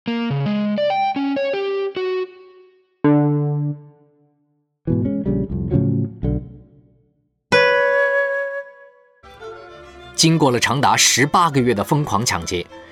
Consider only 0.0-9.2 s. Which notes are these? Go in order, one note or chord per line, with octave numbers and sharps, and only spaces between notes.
A#3
C#3
G#3
D5
G5
C#4
C#5
G4
F#4
D3
G#2 B2 E3
G#3 C#4
A#1 C#3 G3
C2 F2
A2 C#3 F3 F#3
B1 D3
B4 C#5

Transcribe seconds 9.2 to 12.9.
经过了长达十八个月的疯狂抢劫，